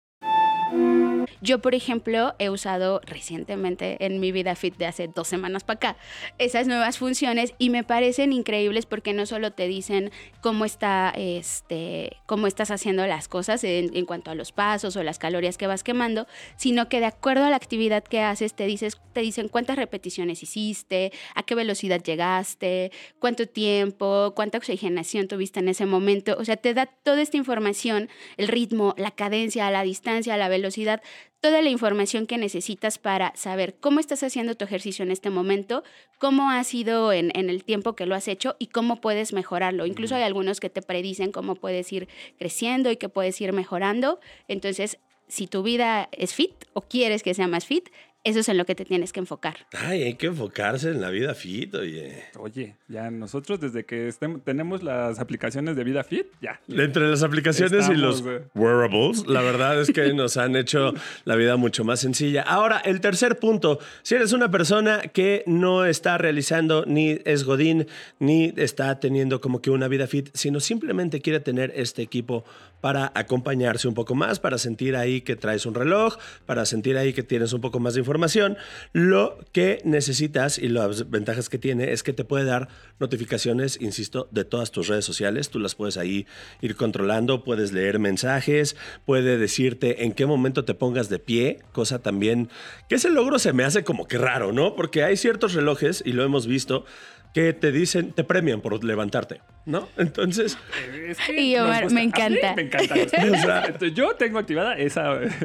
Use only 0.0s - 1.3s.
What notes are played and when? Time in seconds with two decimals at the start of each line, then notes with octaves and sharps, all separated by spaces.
0.24 A5
0.70 B3 F4